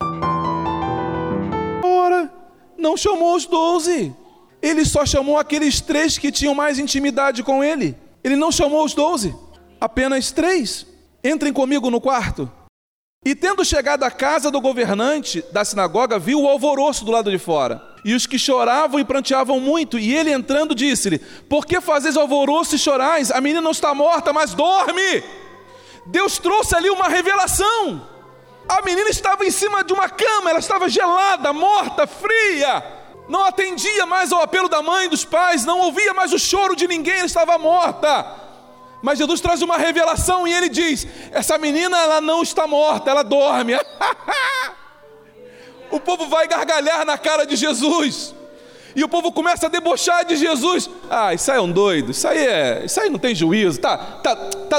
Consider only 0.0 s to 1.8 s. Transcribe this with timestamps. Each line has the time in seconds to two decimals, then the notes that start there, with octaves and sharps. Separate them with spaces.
0.01 E2 D6
0.22 E2 C6
0.44 A3 B5
0.66 E2 A5
0.82 G5
0.88 B2
0.98 B4
1.08 E2
1.14 B4
1.31 G2
1.51 G2 A4